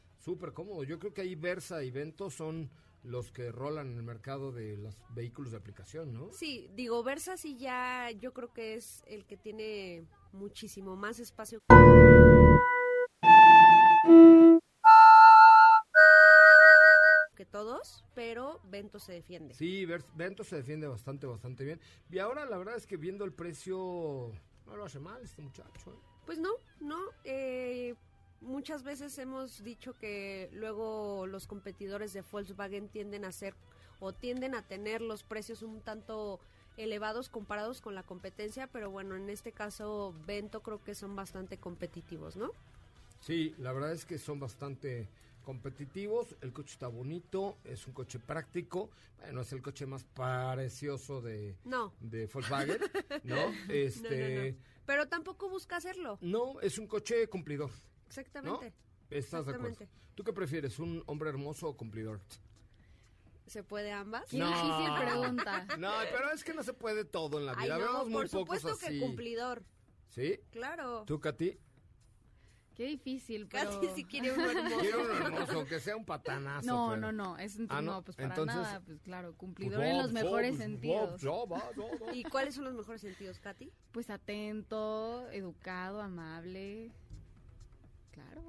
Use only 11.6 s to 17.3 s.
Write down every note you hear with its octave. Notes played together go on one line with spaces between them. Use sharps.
D#1 D2 A#2 B4
A5
E4
A5 E6 F6
D#5 F#6 G6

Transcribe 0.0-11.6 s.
súper cómodo. Yo creo que ahí Versa y Vento son los que rolan en el mercado de los vehículos de aplicación, ¿no? Sí, digo, Versa sí ya yo creo que es el que tiene muchísimo más espacio